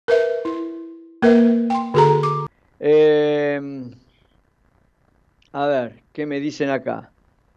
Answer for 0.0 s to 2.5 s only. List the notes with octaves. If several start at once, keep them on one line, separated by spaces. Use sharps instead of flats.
A#4 B4 E5
E4
A#3 A#4 B4 E5
G5 C6
D3 F#4 G#4 A4 A#5
D6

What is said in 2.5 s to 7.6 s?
¿eh? A ver, ¿qué me dicen acá?